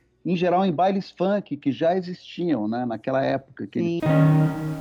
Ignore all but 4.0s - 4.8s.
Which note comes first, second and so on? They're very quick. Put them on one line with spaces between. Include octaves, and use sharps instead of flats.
D#4 D#3 C#4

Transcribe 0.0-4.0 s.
em geral em bailes funk, que já existiam né, naquela época, que Sim.